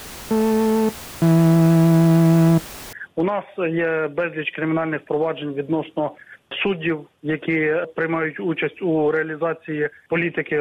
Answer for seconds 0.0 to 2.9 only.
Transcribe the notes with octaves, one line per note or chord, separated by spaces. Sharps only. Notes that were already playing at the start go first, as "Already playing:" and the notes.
A3
E3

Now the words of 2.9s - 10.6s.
У нас є безліч кримінальних проваджень відносно суддів, які приймають участь у реалізації політики